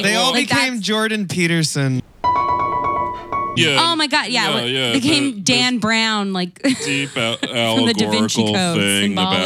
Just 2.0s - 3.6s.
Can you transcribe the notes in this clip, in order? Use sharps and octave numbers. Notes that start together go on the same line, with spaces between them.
B5
C#6
B5
C#6
B5
C#6
B5
C#6